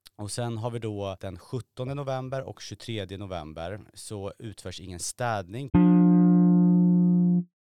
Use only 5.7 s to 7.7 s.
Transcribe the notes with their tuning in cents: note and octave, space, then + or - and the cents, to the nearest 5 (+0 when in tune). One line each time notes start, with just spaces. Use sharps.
F3 +25 D4 +5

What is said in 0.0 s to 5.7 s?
Och sen har vi då den 17 november och 23 november så utförs ingen städning